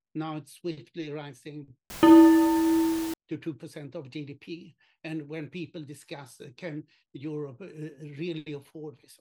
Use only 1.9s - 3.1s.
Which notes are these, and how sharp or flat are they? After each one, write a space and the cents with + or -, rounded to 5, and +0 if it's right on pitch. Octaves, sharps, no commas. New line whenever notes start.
E4 -20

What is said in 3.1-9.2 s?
to 2% of GDP. And when people discuss, can Europe really afford this?